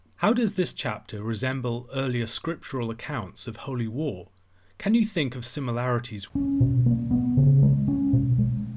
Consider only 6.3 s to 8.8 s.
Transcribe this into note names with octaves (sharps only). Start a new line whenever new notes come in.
C#4
B2
A#3
B3
C#3
G#3
C#4
B2
G#3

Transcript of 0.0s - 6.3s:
How does this chapter resemble earlier scriptural accounts of holy war? Can you think of similarities